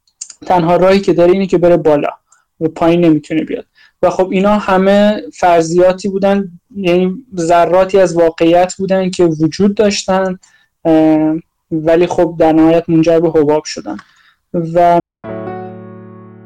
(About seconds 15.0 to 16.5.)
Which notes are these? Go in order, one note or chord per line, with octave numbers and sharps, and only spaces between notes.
A2 F#3 E4
F#4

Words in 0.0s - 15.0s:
تنها راهی که داره اینه که بره بالا و پایین نمی‌تونه بیاد. و خب اینا همه فرضیاتی بودن یعنی ذراتی از واقعیت بودن که وجود داشتن ولی خب در نهایت منجر به حباب شدن. و